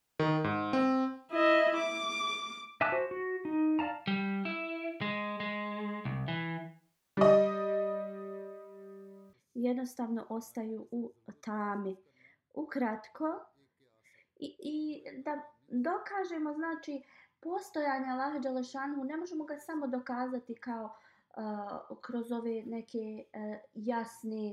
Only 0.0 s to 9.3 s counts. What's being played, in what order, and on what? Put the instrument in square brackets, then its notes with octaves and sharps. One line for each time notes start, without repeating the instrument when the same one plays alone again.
[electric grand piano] D#3
G#2
C4
[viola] E4 D#5
D6
[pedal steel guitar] E5 G#5 A5 D6 F#6
F#4 C5
F#4
D#4
D5 F5 A5 A#5
[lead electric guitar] G3
E4
G#3
G#3
C2
E3
[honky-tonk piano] G3 D#5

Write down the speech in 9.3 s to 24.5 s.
Jednostavno ostaju u tami. Ukratko, i, i da dokažemo znači postojanje Allaha Đalešanu, ne možemo ga samo dokazati kao uh, kroz ove neke uh, jasne